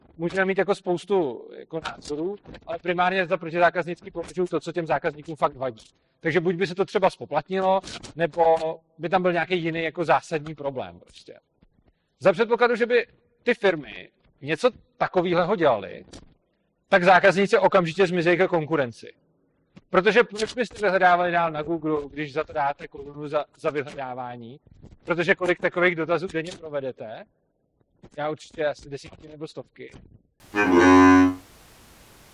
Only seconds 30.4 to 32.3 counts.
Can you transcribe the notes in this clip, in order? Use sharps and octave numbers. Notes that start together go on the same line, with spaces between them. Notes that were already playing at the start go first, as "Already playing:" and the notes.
G#2
F#2
F2
F#2